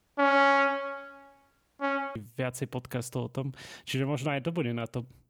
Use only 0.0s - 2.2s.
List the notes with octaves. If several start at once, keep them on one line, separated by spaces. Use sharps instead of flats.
C#4
C#4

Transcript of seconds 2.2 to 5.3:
viacej podcastov o tom. Čiže možno aj to bude na to,